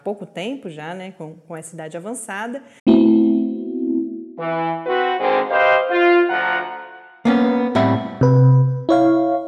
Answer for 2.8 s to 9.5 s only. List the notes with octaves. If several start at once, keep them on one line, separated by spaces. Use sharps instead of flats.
A3 B3 C4 E4 F#4
E3
C4 F#4 B4
D3 D#3 G#3 C4
G4 B4 C5 D#5 F5
F4
D2 F3 F#5 A#5
A#3 B3 C#4
A2 G3 C4 E5 F#5 B5
C3 B4
E4 C#5 F5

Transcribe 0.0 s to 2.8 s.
pouco tempo já, né, com, com essa idade avançada,